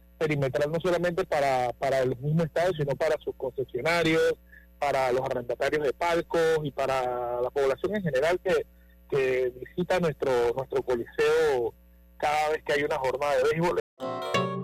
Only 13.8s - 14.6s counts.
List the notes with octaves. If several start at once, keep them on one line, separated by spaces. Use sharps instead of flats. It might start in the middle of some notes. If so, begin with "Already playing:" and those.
A#1 C3 F#4 C5 E5
A#4 D5
C3 F#3 G4 C#5